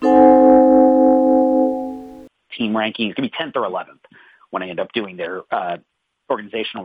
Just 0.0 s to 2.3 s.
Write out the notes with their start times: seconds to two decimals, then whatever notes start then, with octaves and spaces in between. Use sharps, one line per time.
0.02 C4 D#4 A4 C5 F#5 G#5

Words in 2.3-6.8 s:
team ranking. He's going to be 10th or 11th when I end up doing their uh, organizational